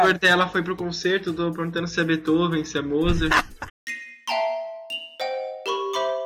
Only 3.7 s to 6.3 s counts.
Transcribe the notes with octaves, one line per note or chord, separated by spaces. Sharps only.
A#6 C7 D#7
E5 F5 G5 A5 A#5 C6
F7 F#7
C5 D#5 F#5 G5
G4 A#4 B5 C#6
C5 E5 B5 C6 D6